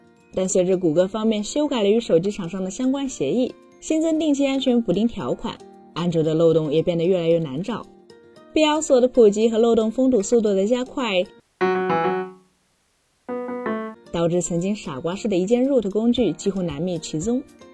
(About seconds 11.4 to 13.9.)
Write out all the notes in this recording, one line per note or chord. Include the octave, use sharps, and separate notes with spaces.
F#3
F#3
E3
F#3
B3
B3
A3